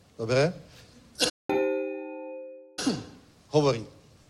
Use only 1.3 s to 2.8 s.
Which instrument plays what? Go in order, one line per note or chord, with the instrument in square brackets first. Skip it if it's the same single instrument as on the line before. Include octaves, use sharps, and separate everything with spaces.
[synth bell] D#4 G4 C5 G5 A5 D#7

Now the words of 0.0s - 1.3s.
Dobre?